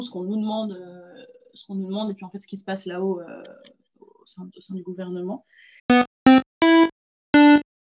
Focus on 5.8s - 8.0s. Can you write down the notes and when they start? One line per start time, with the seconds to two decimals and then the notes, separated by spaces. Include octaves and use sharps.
5.90 B3
6.26 C4
6.62 E4
7.34 D4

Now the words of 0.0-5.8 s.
ce qu'on nous demande, euh, ce qu'on nous demande, et puis en fait ce qui se passe là-haut au sein, du gouvernement.